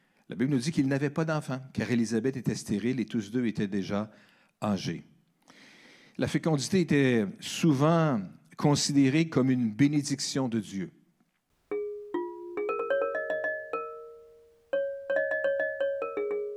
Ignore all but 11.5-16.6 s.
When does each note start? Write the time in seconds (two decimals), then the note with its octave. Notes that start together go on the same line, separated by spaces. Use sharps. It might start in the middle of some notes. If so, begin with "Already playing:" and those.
11.71 G#4
12.14 F4
12.57 G#4
12.69 A#4
12.79 A#4
12.90 C#5
13.02 A#4
13.15 D#5
13.30 D#5
13.44 D#5
13.73 A#4
14.73 C#5
15.10 C#5
15.16 D#5
15.31 D#5
15.44 C#5
15.60 D#5
15.80 C#5
16.02 A#4
16.17 G#4
16.31 G#4